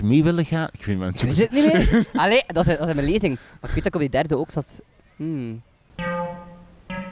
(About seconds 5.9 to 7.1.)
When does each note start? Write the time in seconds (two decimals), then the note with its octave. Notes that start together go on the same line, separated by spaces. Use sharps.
5.99 F3
6.90 F#3